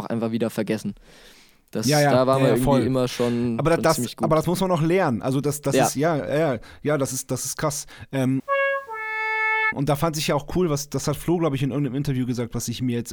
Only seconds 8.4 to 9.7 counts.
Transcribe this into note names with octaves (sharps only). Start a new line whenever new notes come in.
C#5
A4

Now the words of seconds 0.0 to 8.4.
einfach wieder vergessen. Das, Ja, ja, da waren ja, wir ja, irgendwie voll. immer schon, Aber schon das, aber das muss man noch lernen. Also das, das Ja. ist ja, ja, ja, das ist, das ist krass. Ähm,